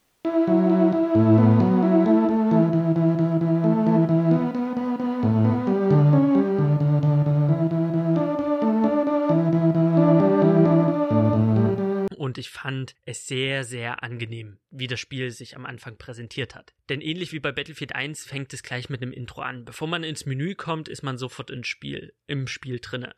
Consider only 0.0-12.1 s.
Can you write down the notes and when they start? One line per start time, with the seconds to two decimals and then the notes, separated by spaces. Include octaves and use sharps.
0.25 E4
0.47 F#3
0.70 E4
0.93 E4
1.15 A2
1.38 B3
1.60 F#3
1.83 E4
2.06 A3
2.29 A3
2.51 E3
2.73 E3
2.96 E3
3.19 E3
3.41 E3
3.64 A3
3.87 E3
4.09 E3
4.31 B3
4.55 B3
4.77 B3
5.00 B3
5.23 A2
5.45 B3
5.67 G3
5.91 D3
6.13 C#4
6.35 G3
6.59 D3
6.80 D3
7.03 D3
7.26 D3
7.49 E3
7.71 E3
7.94 E3
8.16 D4
8.39 D4
8.62 A3
8.84 D4
9.07 D4
9.29 E3
9.53 E3
9.75 E3
9.97 D4
10.20 G3
10.42 E3
10.65 D4
10.88 D4
11.11 A2
11.33 A2
11.56 G3
11.78 G3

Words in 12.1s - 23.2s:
Und ich fand es sehr, sehr angenehm, wie das Spiel sich am Anfang präsentiert hat. Denn ähnlich wie bei Battlefield 1 fängt es gleich mit einem Intro an. Bevor man ins Menü kommt, ist man sofort ins Spiel, im Spiel drinne.